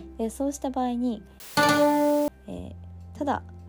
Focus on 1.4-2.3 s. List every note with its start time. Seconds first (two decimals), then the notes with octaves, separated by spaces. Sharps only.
1.57 D4
1.63 D5
1.69 D4